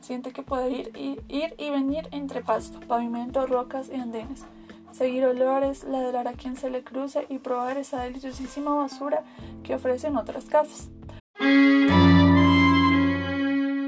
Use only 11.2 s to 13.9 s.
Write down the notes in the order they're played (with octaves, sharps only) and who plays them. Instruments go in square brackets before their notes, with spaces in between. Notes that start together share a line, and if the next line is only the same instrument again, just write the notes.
[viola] C#4 G#4
[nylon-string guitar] F#2 F3 [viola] D5 B5
[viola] E4 C6
C#4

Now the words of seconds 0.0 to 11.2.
Siente que puede ir y, ir y venir entre pasto, pavimento, rocas y andenes. Seguir olores, ladrar a quien se le cruce y probar esa deliciosísima basura que ofrecen otras casas.